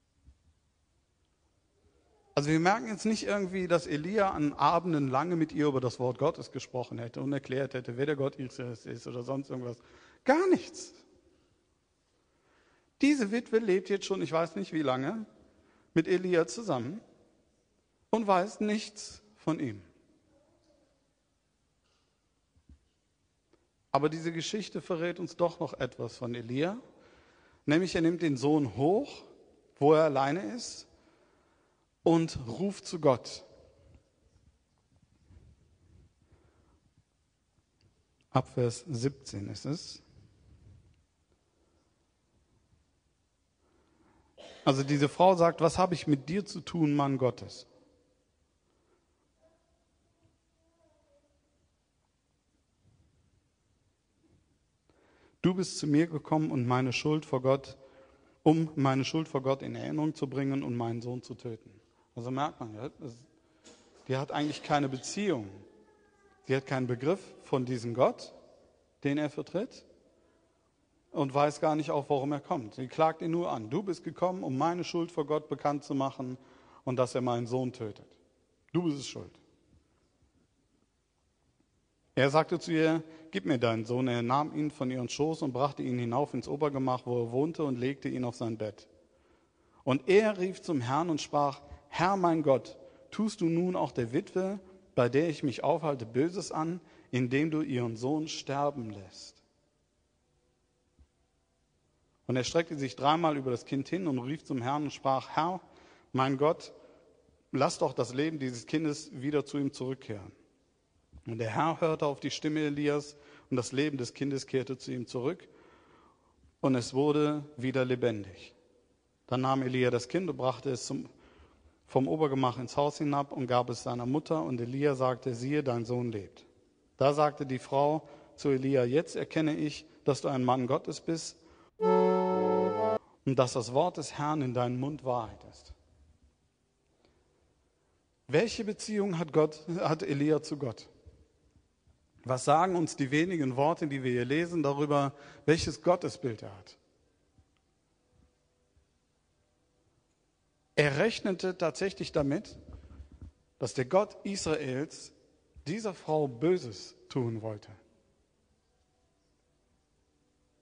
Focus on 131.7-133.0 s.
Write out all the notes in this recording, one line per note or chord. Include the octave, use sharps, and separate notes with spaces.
F#3 A4
G#2
A3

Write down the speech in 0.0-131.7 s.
Also wir merken jetzt nicht irgendwie, dass Elia an Abenden lange mit ihr über das Wort Gottes gesprochen hätte und erklärt hätte, wer der Gott Israels ist oder sonst irgendwas. Gar nichts. Diese Witwe lebt jetzt schon, ich weiß nicht wie lange, mit Elia zusammen und weiß nichts von ihm. Aber diese Geschichte verrät uns doch noch etwas von Elia. Nämlich er nimmt den Sohn hoch, wo er alleine ist, und ruft zu Gott. Ab Vers 17 ist es. Also diese Frau sagt, was habe ich mit dir zu tun, Mann Gottes? Du bist zu mir gekommen und meine Schuld vor Gott, um meine Schuld vor Gott in Erinnerung zu bringen und meinen Sohn zu töten. Also merkt man, die hat eigentlich keine Beziehung. Sie hat keinen Begriff von diesem Gott, den er vertritt und weiß gar nicht auch, warum er kommt. Sie klagt ihn nur an. Du bist gekommen, um meine Schuld vor Gott bekannt zu machen und dass er meinen Sohn tötet. Du bist es schuld. Er sagte zu ihr, gib mir deinen Sohn. Er nahm ihn von ihren Schoß und brachte ihn hinauf ins Obergemach, wo er wohnte, und legte ihn auf sein Bett. Und er rief zum Herrn und sprach, Herr mein Gott, tust du nun auch der Witwe, bei der ich mich aufhalte, Böses an, indem du ihren Sohn sterben lässt? Und er streckte sich dreimal über das Kind hin und rief zum Herrn und sprach, Herr, mein Gott, lass doch das Leben dieses Kindes wieder zu ihm zurückkehren. Und der Herr hörte auf die Stimme Elias und das Leben des Kindes kehrte zu ihm zurück und es wurde wieder lebendig. Dann nahm Elia das Kind und brachte es zum, vom Obergemach ins Haus hinab und gab es seiner Mutter und Elia sagte, siehe, dein Sohn lebt. Da sagte die Frau zu Elia, jetzt erkenne ich, dass du ein Mann Gottes bist